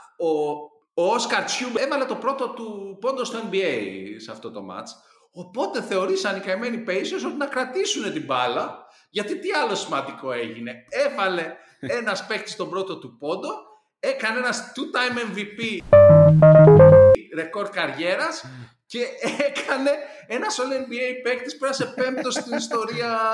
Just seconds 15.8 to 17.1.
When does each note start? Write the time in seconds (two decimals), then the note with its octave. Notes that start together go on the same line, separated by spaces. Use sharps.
15.93 G2 D5
16.09 D#3
16.25 D#3
16.42 D#3 D#5
16.55 D#5
16.59 D#3
16.67 G#4
16.75 G2 C5
16.92 C5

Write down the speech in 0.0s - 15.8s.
ο, ο Όσκαρ Τσιούμπ έβαλε το πρώτο του πόντο στο NBA σε αυτό το μάτς. Οπότε θεωρήσαν οι καημένοι Pacers ότι να κρατήσουν την μπάλα γιατί τι άλλο σημαντικό έγινε. Έβαλε ένας παίκτης στον πρώτο του πόντο, έκανε ένας two-time MVP